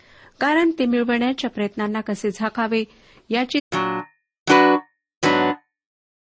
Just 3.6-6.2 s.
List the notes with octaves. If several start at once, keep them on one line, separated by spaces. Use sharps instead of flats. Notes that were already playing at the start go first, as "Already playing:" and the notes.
A#2 F#3 D4
F#3 D4 F#4 B4
G#2 F#3 B3 D4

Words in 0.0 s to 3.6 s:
कारण ते मिळवण्याच्या प्रयत्नांना कसे झाकावे याची